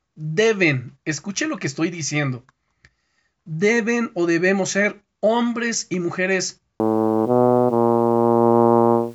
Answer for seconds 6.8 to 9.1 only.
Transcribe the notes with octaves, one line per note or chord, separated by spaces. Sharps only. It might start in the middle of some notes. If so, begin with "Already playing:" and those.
Already playing: A2
B2
A#2